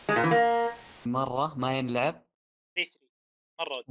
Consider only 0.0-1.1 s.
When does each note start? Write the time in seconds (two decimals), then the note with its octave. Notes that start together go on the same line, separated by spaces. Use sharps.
0.09 G#3
0.16 A#2
0.24 E3
0.31 A#3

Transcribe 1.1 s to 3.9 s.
مرة ما ينلعب. دي 3 مرة